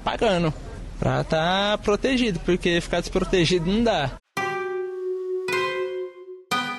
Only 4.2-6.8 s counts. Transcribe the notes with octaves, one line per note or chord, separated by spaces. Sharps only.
F#4 G4
B4 C5
B3 G5